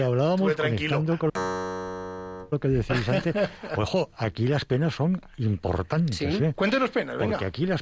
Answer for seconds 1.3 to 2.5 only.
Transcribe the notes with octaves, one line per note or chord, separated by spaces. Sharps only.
F#2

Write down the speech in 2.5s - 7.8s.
lo que decíais antes. Ojo, aquí las penas son importantes. ¿eh? Cuéntenos penas, venga. Porque aquí las